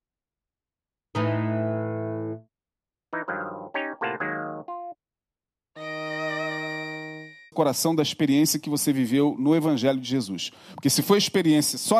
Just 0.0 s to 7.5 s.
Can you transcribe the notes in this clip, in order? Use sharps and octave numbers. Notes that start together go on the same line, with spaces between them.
A2 E3 D#4
E3 D#4
G2 D#3 F3 F#3
C#4 D#4 G4 C#5
A2 C3 A#3 F4 F#5 A5
D#2 D#3 F#3 G#3 A#3
F4
D#3 D#5 A#6 D7